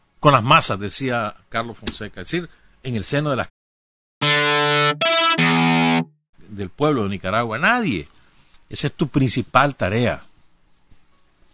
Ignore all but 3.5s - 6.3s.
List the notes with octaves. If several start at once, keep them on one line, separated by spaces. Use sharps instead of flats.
D3
E4 E5
E2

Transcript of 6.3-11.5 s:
del pueblo de Nicaragua. Nadie. Esa es tu principal tarea.